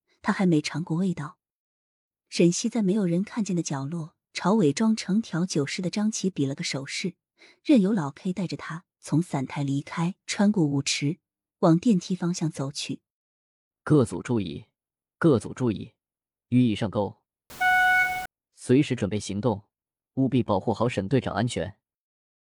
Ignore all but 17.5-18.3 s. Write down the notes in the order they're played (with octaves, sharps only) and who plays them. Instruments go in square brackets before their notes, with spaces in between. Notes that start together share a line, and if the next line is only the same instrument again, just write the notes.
[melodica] F#5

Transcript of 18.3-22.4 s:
随时准备行动，务必保护好沈队长安全。